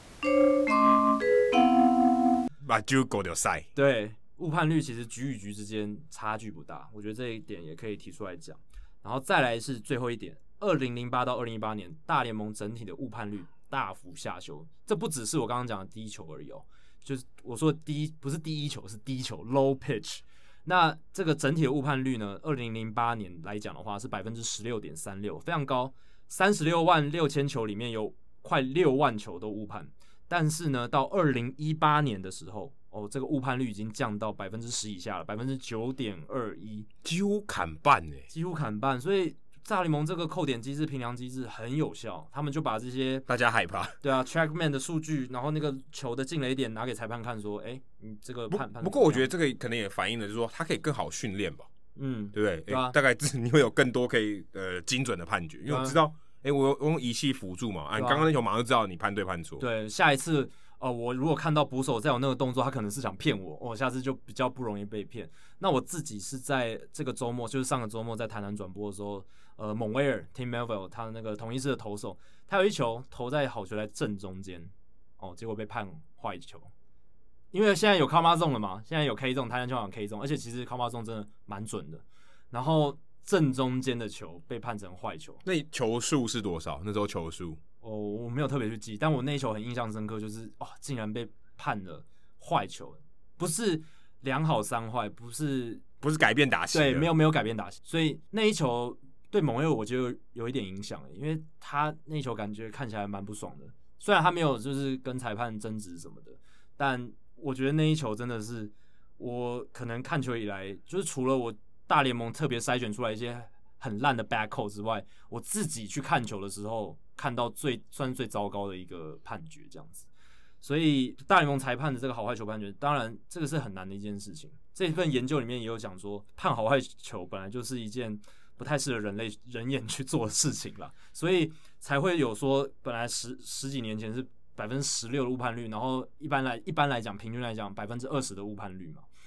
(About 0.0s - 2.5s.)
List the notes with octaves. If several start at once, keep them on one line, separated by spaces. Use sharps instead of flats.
D4 C5 C#5
A3 C#4 D#5 C6 D6
G#4 B4
B3 C4 E4 F5 F#5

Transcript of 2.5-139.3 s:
把就狗掉赛。对，误判率其实局与局之间差距不大，我觉得这一点也可以提出来讲。然后再来是最后一点，二零零八到二零一八年大联盟整体的误判率大幅下修，这不只是我刚刚讲的第一球而已哦，就是我说的第一不是第一球是第一球 low pitch。那这个整体的误判率呢，二零零八年来讲的话是百分之十六点三六，非常高，三十六万六千球里面有快六万球都误判。但是呢，到二零一八年的时候，哦，这个误判率已经降到百分之十以下了，百分之九点二一，几乎砍半呢，几乎砍半。所以 大联盟这个扣点机制、评量机制很有效，他们就把这些大家害怕，对啊，TrackMan 的数据，然后那个球的进雷点拿给裁判看，说，哎，你这个判判。不过我觉得这个可能也反映了，就是说他可以更好训练吧，嗯，对不对？对啊，大概你会有更多可以呃精准的判决，因为我知道。哎、欸，我我用仪器辅助嘛，啊，你刚刚那球马上就知道你判对判错。对，下一次，呃，我如果看到捕手再有那个动作，他可能是想骗我，我下次就比较不容易被骗。那我自己是在这个周末，就是上个周末在台南转播的时候，呃，蒙威尔 Tim Melville 他那个同一次的投手，他有一球投在好球在正中间，哦，结果被判坏球。因为现在有 Karma Zone 了嘛，现在有 K Zone，台南球场 K Zone，而且其实 Karma Zone 真的蛮准的。然后。正中间的球被判成坏球，那球数是多少？那时候球数？哦，我没有特别去记，但我那一球很印象深刻，就是哦，竟然被判了坏球，不是两好三坏，不是不是改变打席，对，没有没有改变打席，所以那一球对蒙威尔我就有一点影响，因为他那一球感觉看起来蛮不爽的，虽然他没有就是跟裁判争执什么的，但我觉得那一球真的是我可能看球以来，就是除了我。大联盟特别筛选出来一些 很烂的 bad call 之外，我自己去看球的时候，看到最算是最糟糕的一个判决这样子。所以大联盟裁判的这个好坏球判决，当然这个是很难的一件事情。这一份研究里面也有讲说，判好坏球本来就是一件不太适合人类 人眼去做的事情了，所以才会有说，本来十十几年前是百分之十六的误判率，然后一般来一般来讲，平均来讲百分之二十的误判率嘛。